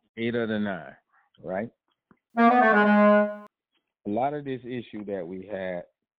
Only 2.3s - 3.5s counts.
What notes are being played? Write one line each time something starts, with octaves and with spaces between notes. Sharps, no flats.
A#3
B3
A3
G#3
G#3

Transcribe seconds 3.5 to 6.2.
A lot of this issue that we had